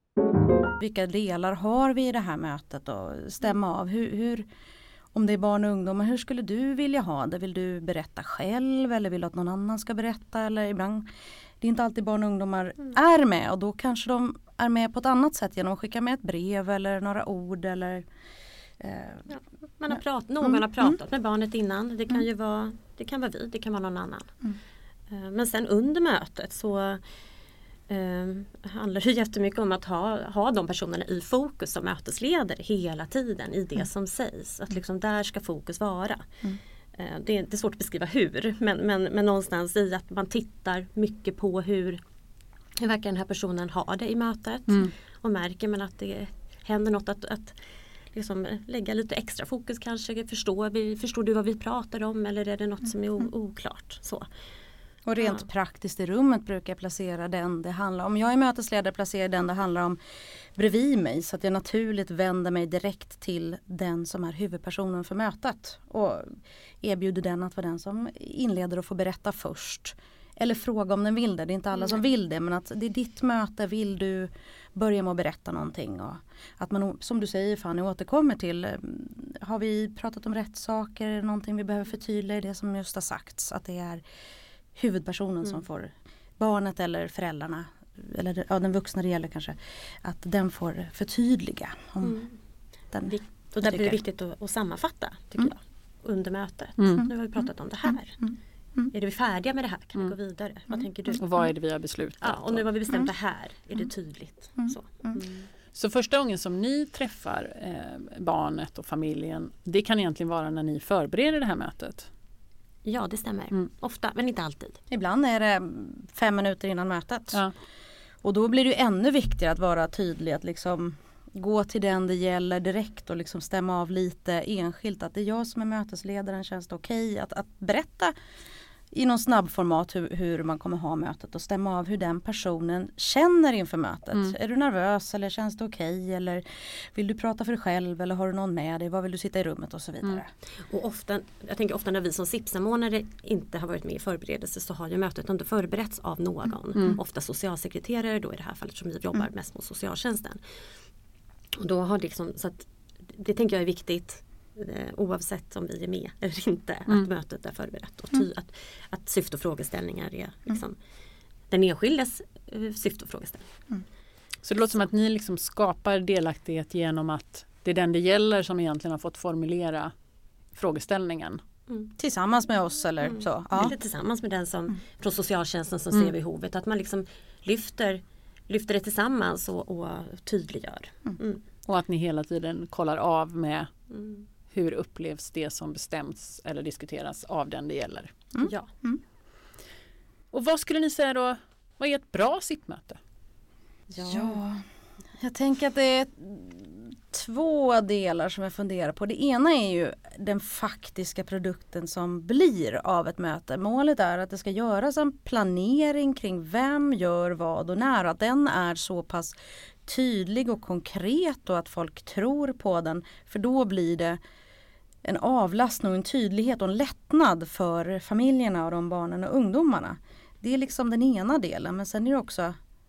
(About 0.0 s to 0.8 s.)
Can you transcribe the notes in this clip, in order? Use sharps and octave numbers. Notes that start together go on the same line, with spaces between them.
F#3 G#3 A3 C#4 F#4
D#2 G#2 D#3 G3
F#3 A#3 B3 F4 G#4 C5
A#5 F6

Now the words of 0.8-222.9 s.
Vilka delar har vi i det här mötet och stämma av hur, hur om det är barn och ungdomar, hur skulle du vilja ha det? Vill du berätta själv eller vill du att någon annan ska berätta? Eller ibland, det är inte alltid barn och ungdomar mm. är med och då kanske de är med på ett annat sätt genom att skicka med ett brev eller några ord eller eh, ja, man har prat, Någon mm. har pratat mm. med barnet innan. Det kan mm. ju vara, det kan vara vi, det kan vara någon annan. Mm. Eh, men sen under mötet så eh, handlar det jättemycket om att ha, ha de personerna i fokus som mötesledare hela tiden i det mm. som sägs. Att liksom där ska fokus vara. Mm. Eh, det, är, det är svårt att beskriva hur men, men, men någonstans i att man tittar mycket på hur, hur verkar den här personen ha det i mötet. Mm. Och märker man att det händer något att, att liksom lägga lite extra fokus kanske. Förstår, vi, förstår du vad vi pratar om eller är det något som är mm. oklart? Så. Och rent Ja. praktiskt i rummet brukar jag placera den det handlar om. Jag är mötesledare placerar jag den det handlar om bredvid mig så att jag naturligt vänder mig direkt till den som är huvudpersonen för mötet. Och erbjuder den att vara den som inleder och får berätta först. Eller fråga om den vill det. Det är inte alla som vill det men att det är ditt möte. Vill du börja med att berätta någonting? Och att man, som du säger Fanny, återkommer till. eh, Har vi pratat om rätt saker? Någonting vi behöver förtydliga i det som just har sagts? Att det är huvudpersonen som får barnet eller föräldrarna eller ja, den vuxna det gäller kanske att den får förtydliga. Om Mm. den, Vik- Och där blir det viktigt att, att sammanfatta tycker Mm. jag. Under mötet. Mm. Nu har vi pratat om det här. Mm. Mm. Är vi färdiga med det här? Kan Mm. vi gå vidare? Vad tänker du? Och vad är det vi har beslutat? Ja, och nu har vi bestämt Mm. det här. Är det tydligt? Mm. Så. Mm. Så första gången som ni träffar eh, barnet och familjen, det kan egentligen vara när ni förbereder det här mötet? Ja, det stämmer. Mm. Ofta, men inte alltid. Ibland är det fem minuter innan mötet. Ja. Och då blir det ju ännu viktigare att vara tydlig att liksom gå till den det gäller direkt och liksom stämma av lite enskilt att det är jag som är mötesledaren, känns det okej att, att berätta i någon snabbformat hur, hur man kommer ha mötet och stämma av hur den personen känner inför mötet. Mm. Är du nervös eller känns det okej eller vill du prata för dig själv eller har du någon med dig, var vill du sitta i rummet och så vidare. Mm. Och ofta, jag tänker ofta när vi som SIP-samordnare inte har varit med i förberedelse så har ju mötet ändå förberetts av någon. Mm. Ofta socialsekreterare då i det här fallet som vi jobbar mest mot socialtjänsten. Och då har liksom, så att, det tänker jag är viktigt oavsett om vi är med eller inte Mm. att mötet är förberett. Och ty, att, att syfte och frågeställningar är liksom den enskildes eh, syfte och frågeställning. Så det låter som att ni liksom skapar delaktighet genom att det är den det gäller som egentligen har fått formulera frågeställningen. Tillsammans med oss eller Mm. så. Ja. Eller tillsammans med den som från socialtjänsten som Mm. ser behovet. Att man liksom lyfter, lyfter det tillsammans och, och tydliggör. Mm. Och att ni hela tiden kollar av med Mm. Hur upplevs det som bestämts eller diskuteras av den det gäller. Ja. Och vad skulle ni säga då, vad är ett bra SIP-möte? Ja, jag tänker att det är två delar som jag funderar på. Det ena är ju den faktiska produkten som blir av ett möte. Målet är att det ska göras en planering kring vem gör vad och när. Att den är så pass tydlig och konkret och att folk tror på den. För då blir det en avlastning och en tydlighet och en lättnad för familjerna och de barnen och ungdomarna. Det är liksom den ena delen men sen är det också